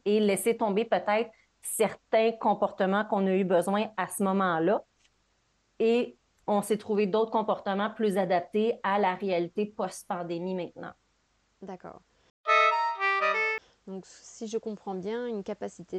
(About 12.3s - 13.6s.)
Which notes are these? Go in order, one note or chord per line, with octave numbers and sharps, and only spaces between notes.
A4 D#5 E5
A#5
G4
G3 D#5
A4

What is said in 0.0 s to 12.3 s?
et laisser tomber peut-être certains comportements qu'on a eu besoin à ce moment-là. Et on s'est trouvé d'autres comportements plus adaptés à la réalité post-pandémie maintenant. D'accord.